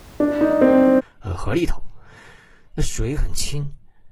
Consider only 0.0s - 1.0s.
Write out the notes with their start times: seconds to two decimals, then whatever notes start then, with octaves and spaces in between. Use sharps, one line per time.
0.20 D4
0.41 D#4
0.61 C4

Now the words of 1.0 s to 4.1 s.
呃河里头。那水很清